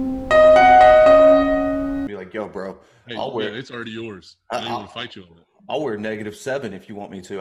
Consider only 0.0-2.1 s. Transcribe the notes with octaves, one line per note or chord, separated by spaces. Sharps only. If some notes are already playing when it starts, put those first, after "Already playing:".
Already playing: C4
D#5
F#5
D#5
C#4 D#5